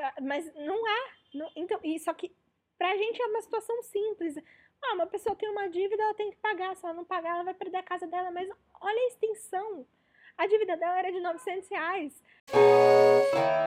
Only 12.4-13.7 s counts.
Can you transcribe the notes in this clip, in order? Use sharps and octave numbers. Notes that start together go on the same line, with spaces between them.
B2 G#3 B3 D#4 C#5
D#3 A#3 E4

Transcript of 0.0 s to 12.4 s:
mas não é. Não, então, e só que Pra gente é uma situação simples. Ah, uma pessoa tem uma dívida, ela tem que pagar. Se ela não pagar, ela vai perder a casa dela. Mas olha a extensão. A dívida dela era de 900 reais.